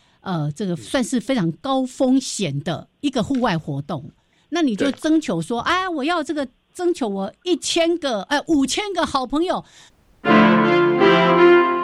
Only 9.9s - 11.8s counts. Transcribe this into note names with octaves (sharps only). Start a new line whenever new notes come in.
D3 F3 A3 E4 F4
F4
F3 C4 E4 G4
F4